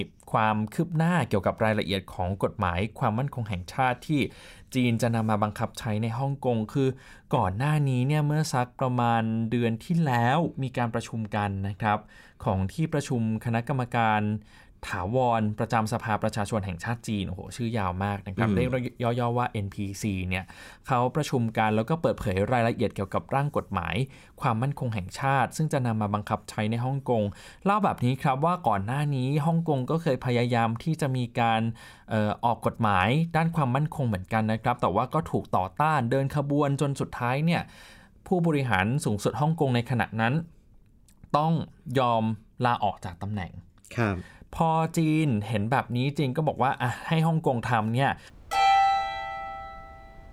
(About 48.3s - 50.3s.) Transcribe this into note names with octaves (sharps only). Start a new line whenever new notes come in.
E5 G5 A5